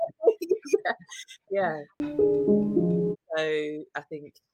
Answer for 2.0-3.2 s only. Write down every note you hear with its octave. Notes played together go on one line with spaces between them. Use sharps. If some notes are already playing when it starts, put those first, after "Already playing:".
Already playing: D4
G#4
G#3
F3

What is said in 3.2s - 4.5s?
So I think